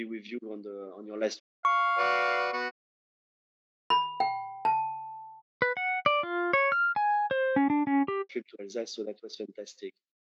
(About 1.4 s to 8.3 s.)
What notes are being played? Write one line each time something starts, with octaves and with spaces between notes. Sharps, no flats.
F5 C#6
F#4 B4 D5
B3 F#4
B5
G5
A5
B4
F#5
D5
F4
C#5
F6
G#5
C5
C#4
D4
C#4
G4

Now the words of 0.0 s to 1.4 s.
with you on the on your last